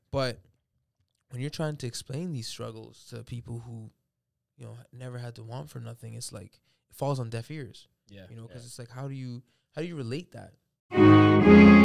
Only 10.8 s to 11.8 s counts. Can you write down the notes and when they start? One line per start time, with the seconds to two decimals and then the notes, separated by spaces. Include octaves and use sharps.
10.93 G#2 D#3 G#3 D#4 F#4
11.43 F2 F3 G#3 C#4 G#4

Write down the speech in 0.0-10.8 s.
but when you're trying to explain these struggles to people who you know never had to want for nothing, it's like it falls on deaf ears. Yeah. You know, because Yeah. it's like how do you how do you relate that?